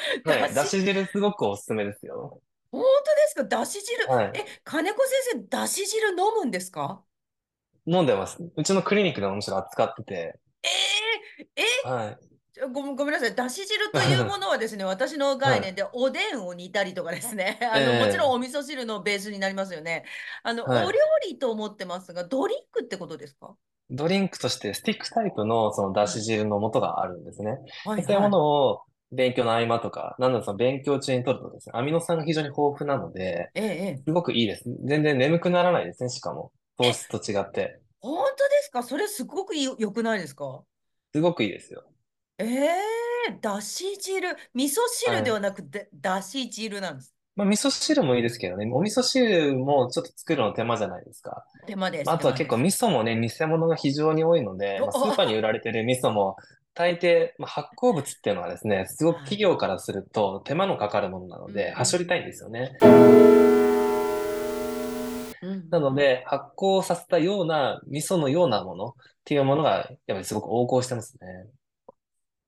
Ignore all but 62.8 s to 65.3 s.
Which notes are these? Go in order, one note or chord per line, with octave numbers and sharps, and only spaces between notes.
B2 G#3 A3 E4 A4